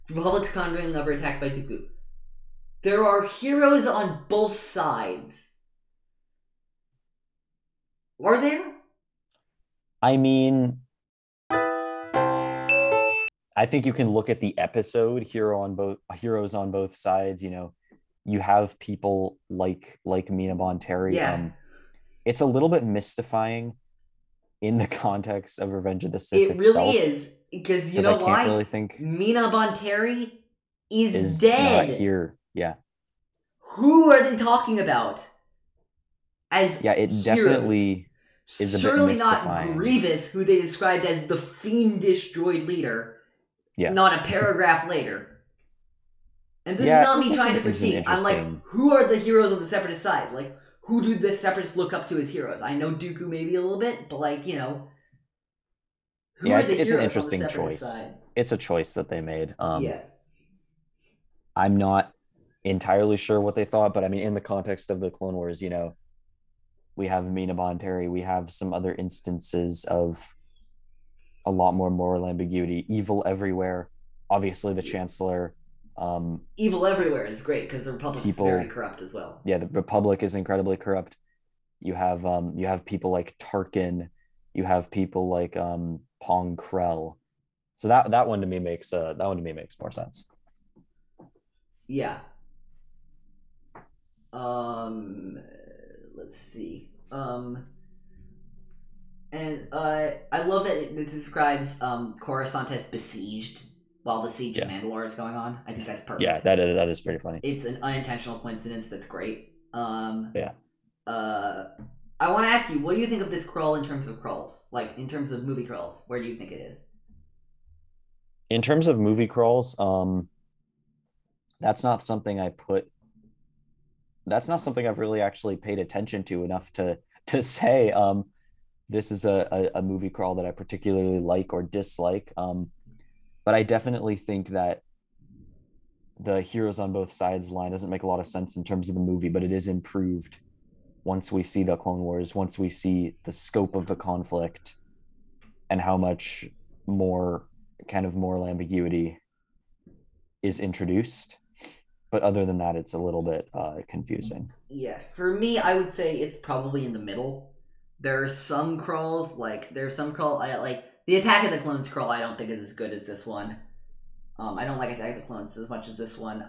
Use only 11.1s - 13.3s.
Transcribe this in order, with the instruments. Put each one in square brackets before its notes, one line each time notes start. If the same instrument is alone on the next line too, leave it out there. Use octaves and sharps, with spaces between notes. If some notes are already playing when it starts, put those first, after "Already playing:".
[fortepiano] E4 B4 [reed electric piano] G5 D#6 A6
[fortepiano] C2 C5 [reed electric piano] E4 G5 A5
[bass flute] C#5 [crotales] E7
[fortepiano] A4